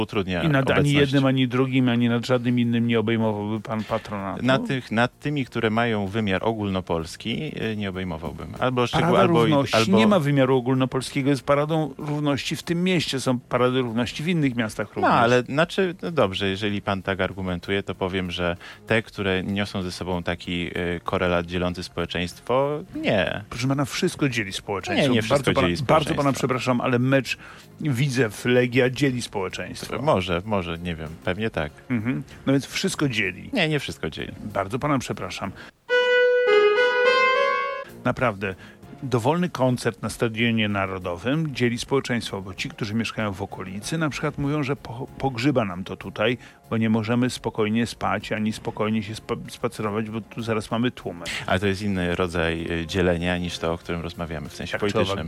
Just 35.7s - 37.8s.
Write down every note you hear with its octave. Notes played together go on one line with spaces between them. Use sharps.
B4
G#4
B4
C5
C#5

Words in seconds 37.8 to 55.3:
Naprawdę. Dowolny koncert na Stadionie Narodowym dzieli społeczeństwo, bo ci, którzy mieszkają w okolicy, na przykład mówią, że po, pogrzyba nam to tutaj, bo nie możemy spokojnie spać, ani spokojnie się spa spacerować, bo tu zaraz mamy tłumy. Ale to jest inny rodzaj y, dzielenia niż to, o którym rozmawiamy w sensie Jak politycznym.